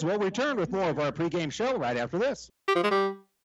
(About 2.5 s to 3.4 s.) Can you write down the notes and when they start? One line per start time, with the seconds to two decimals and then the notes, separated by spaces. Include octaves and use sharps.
2.68 G4
2.76 F3
2.83 G#3
2.91 G3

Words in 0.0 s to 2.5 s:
We'll return with more of our pregame show right after this.